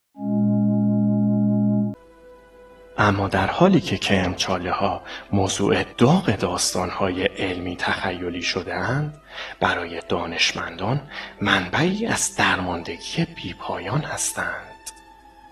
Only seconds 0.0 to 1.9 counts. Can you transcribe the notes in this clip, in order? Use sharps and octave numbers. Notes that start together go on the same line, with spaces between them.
A#2 G#3 C#4